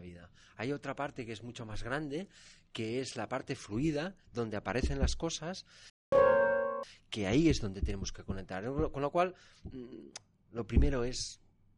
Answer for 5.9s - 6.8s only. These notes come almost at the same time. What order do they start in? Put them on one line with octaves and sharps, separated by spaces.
C#5 C5 A#4